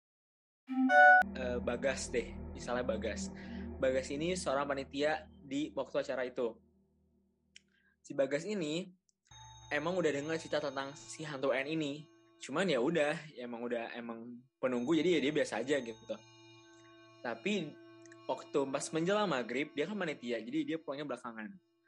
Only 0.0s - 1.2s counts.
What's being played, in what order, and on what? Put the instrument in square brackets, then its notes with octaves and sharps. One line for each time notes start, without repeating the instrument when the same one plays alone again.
[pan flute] C4
[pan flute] D5 [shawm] F#5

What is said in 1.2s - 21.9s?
uh, Bagas deh. Misalnya Bagas. Bagas ini seorang panitia di waktu acara itu. Si Bagas ini emang udah dengar cerita tentang si hantu N ini. Cuman ya udah emang udah emang penunggu jadi ya dia biasa aja gitu tapi waktu pas menjelang maghrib dia kan panitia jadi dia pulangnya belakangan.